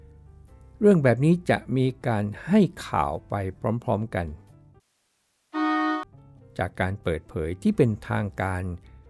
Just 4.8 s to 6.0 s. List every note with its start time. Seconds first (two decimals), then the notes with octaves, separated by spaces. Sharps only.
5.54 D#4 F#4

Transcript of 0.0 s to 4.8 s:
เรื่องแบบนี้จะมีการให้ข่าวไปพร้อมๆกัน